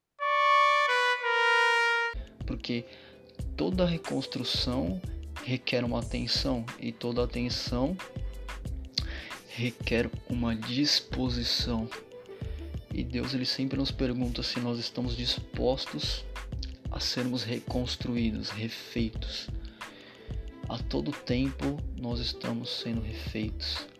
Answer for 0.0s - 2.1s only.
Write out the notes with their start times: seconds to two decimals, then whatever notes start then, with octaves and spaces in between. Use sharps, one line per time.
0.21 D5 C#6
0.88 B4
1.22 A#4 B4